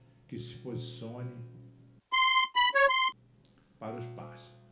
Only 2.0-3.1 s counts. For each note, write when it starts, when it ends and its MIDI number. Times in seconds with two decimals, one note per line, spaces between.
2.13 2.44 84
2.56 2.69 83
2.75 2.86 73
2.89 3.08 84